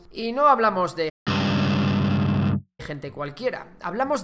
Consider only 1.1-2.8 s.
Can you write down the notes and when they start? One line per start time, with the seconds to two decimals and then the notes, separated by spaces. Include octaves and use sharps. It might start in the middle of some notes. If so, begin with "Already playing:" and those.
1.28 C#2 G2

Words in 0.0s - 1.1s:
Y no hablamos de